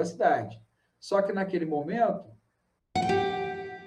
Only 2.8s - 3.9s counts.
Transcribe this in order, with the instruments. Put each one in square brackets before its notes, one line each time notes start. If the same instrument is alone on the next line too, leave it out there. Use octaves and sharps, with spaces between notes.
[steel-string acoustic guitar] F#5
G5
G4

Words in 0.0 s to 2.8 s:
cidade. Só que naquele momento